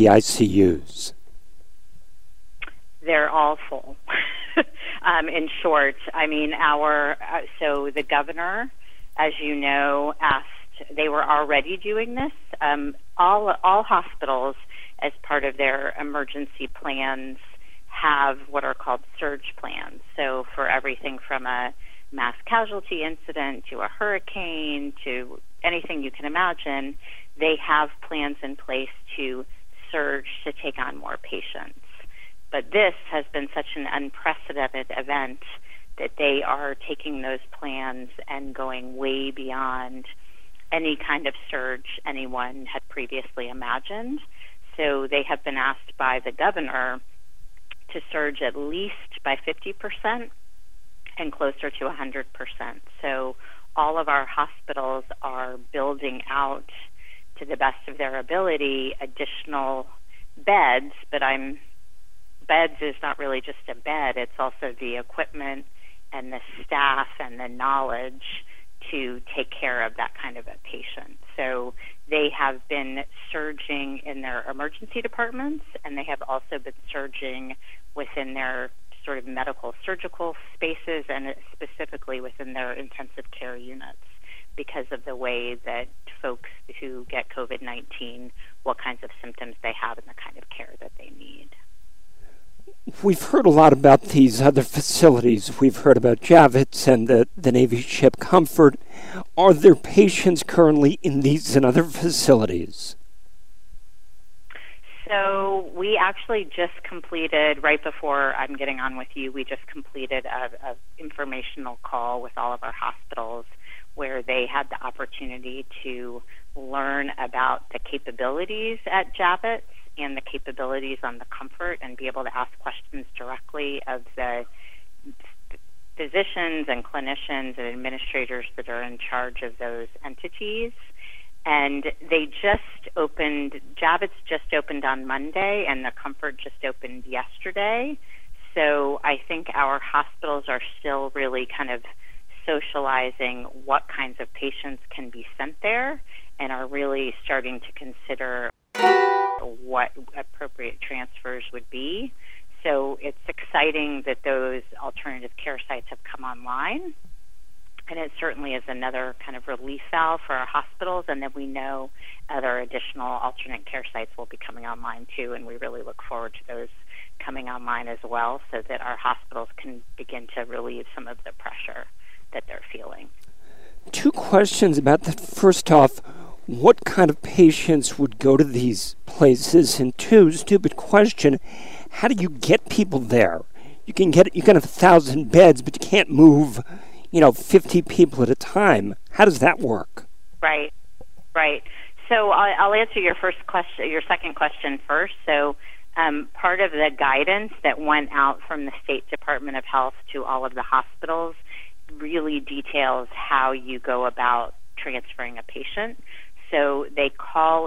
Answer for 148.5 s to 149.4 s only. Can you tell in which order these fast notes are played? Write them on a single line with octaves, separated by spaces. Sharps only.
B4 A#4 F#4 G4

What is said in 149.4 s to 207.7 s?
what appropriate transfers would be. So it's exciting that those alternative care sites have come online. and it certainly is another kind of relief valve for our hospitals. And then we know other additional alternate care sites will be coming online too, and we really look forward to those coming online as well, so that our hospitals can begin to relieve some of the pressure that they're feeling. Two questions about that. First off, what kind of patients would go to these places? And two, stupid question, how do you get people there? You can get you can have a thousand beds, but you can't move you know, 50 people at a time. How does that work? Right, right. So I'll, I'll answer your first question, your second question first. So um, part of the guidance that went out from the State Department of Health to all of the hospitals really details how you go about transferring a patient. So they call